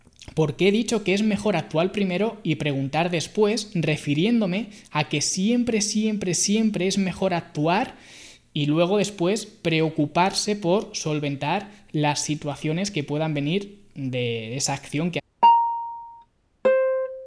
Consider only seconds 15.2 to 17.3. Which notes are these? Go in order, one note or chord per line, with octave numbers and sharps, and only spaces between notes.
A#5
C5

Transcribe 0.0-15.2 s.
porque he dicho que es mejor actuar primero y preguntar después, refiriéndome a que siempre, siempre, siempre es mejor actuar y luego después preocuparse por solventar las situaciones que puedan venir de esa acción que